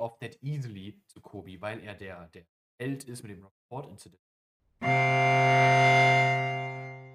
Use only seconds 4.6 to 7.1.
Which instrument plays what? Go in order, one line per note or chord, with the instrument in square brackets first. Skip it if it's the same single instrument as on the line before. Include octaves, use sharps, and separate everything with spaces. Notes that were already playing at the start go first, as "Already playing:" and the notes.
[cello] C3 F5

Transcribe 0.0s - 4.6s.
off that easily zu Kobe, weil er der, der Held ist mit dem Rockport Incident.